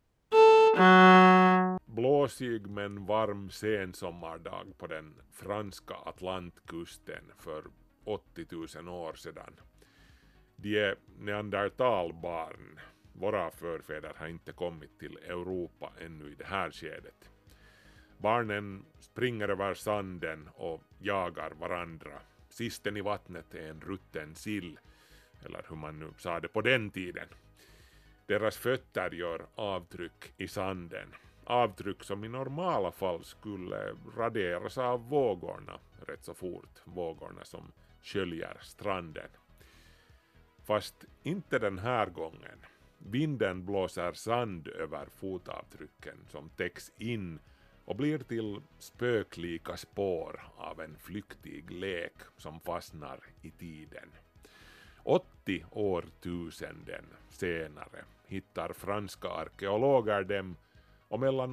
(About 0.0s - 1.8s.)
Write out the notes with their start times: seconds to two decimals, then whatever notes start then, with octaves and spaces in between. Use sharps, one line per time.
0.34 A4
0.77 F#3